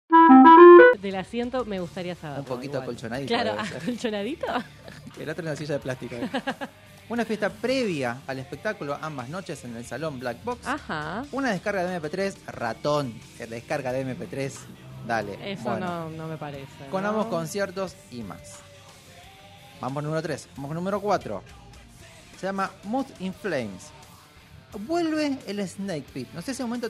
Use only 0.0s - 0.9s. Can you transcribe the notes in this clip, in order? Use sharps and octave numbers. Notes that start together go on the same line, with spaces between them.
E4
C4
E4
F4
B4